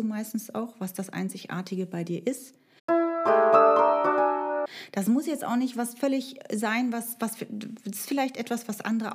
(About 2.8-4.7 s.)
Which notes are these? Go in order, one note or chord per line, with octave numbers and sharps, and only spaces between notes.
E4
G#3 A3 G4 C6
A3 D4 D#6 E6
A#4 C6
D4 F#4
G#5